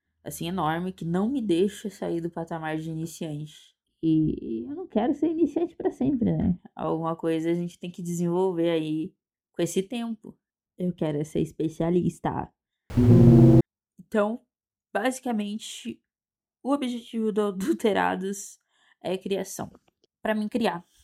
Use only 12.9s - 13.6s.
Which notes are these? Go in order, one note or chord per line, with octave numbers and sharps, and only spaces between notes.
B2
A#2
F3
C3
E3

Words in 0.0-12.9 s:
assim enorme que não me deixa sair do patamar de iniciante. E eu não quero ser iniciante para sempre, né? Alguma coisa a gente tem que desenvolver aí com esse tempo. Eu quero ser especialista.